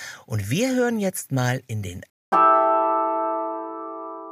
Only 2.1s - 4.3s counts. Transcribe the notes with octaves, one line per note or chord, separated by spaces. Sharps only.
E4 G4 A4 E5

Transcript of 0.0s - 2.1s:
Und wir hören jetzt mal in den